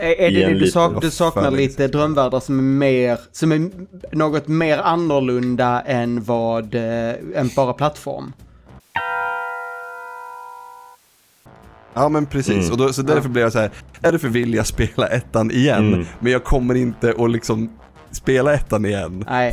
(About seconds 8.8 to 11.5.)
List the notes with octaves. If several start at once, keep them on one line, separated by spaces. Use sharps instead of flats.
B4 F5 G5 A#5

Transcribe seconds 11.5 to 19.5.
Ja men precis, mm. och då, så därför blir jag så här, därför vill jag spela ettan igen, mm. men jag kommer inte att liksom spela ettan igen, Nej.